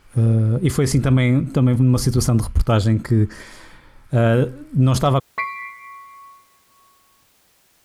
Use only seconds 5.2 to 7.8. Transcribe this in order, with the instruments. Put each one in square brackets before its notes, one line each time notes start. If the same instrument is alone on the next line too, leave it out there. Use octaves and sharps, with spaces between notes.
[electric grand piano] C#6 B6 C7 D7